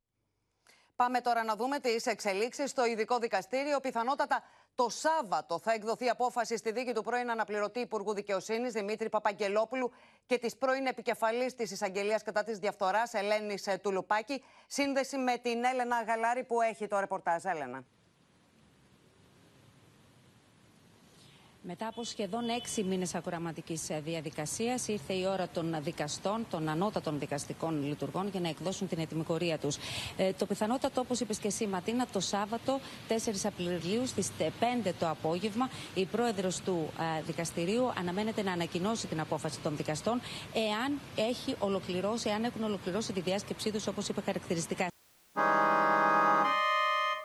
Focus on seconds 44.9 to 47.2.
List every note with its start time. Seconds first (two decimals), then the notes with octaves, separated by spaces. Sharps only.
45.36 E3 G3 G#3 C#4 D#4 G#4
46.44 D5 D#5 C6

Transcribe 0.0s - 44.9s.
Πάμε τώρα να δούμε τις εξελίξεις στο ειδικό δικαστήριο. Πιθανότατα το Σάββατο θα εκδοθεί απόφαση στη δίκη του πρώην αναπληρωτή Υπουργού Δικαιοσύνης Δημήτρη Παπαγγελόπουλου και της πρώην επικεφαλής της εισαγγελίας κατά της διαφθοράς Ελένης Τουλουπάκη. Σύνδεση με την Έλενα Γαλάρη που έχει το ρεπορτάζ. Έλενα. Μετά από σχεδόν έξι μήνες ακροαματική ε, διαδικασίας, ήρθε η ώρα των δικαστών, των ανώτατων δικαστικών λειτουργών, για να εκδώσουν την ετοιμικορία τους. Ε, το πιθανότατο, όπως είπες και εσύ, Ματίνα, το Σάββατο 4 Απριλίου στις 5 το απόγευμα, η πρόεδρος του ε, δικαστηρίου αναμένεται να ανακοινώσει την απόφαση των δικαστών, εάν έχει ολοκληρώσει, εάν έχουν ολοκληρώσει τη διάσκεψή τους, όπως είπε χαρακτηριστικά.